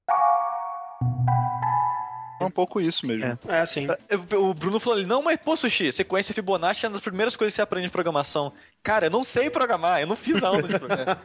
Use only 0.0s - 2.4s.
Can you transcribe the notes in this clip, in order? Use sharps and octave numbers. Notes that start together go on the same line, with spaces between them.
F5 F#5 G#5 A#5 C#6 D6
B2
F#5 G5 B5
G#5 A5 B5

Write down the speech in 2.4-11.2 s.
é, um pouco isso mesmo. É. É assim. O Bruno falou ali, não, mas pô, Sushi, sequência Fibonacci é uma das primeiras coisas que você aprende em programação. Cara, eu não sei programar, eu não fiz aula de programação.